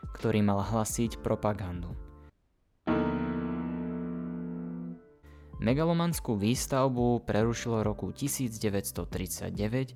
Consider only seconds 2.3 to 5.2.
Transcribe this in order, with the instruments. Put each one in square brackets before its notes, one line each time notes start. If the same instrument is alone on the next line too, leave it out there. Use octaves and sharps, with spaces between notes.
[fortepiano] D#2 D#3 [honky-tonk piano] D3 E4 [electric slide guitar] F3 B3 A#5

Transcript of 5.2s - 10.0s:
Megalomanskú výstavbu prerušilo roku 1939